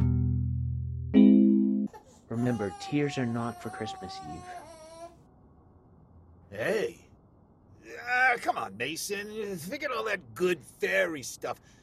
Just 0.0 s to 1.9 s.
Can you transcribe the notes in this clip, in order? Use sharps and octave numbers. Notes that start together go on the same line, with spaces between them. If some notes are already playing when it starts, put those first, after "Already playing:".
Already playing: E2 B2 G3
G#3 C4 E4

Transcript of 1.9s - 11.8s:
Remember, tears are not for Christmas Eve. Hey. Ah, come on, Mason. Forget all that good fairy stuff.